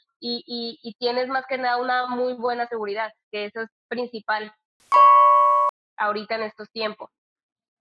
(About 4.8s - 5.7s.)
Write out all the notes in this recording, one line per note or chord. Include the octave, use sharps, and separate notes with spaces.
D5 B5 C#6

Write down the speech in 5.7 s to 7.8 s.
ahorita en estos tiempos.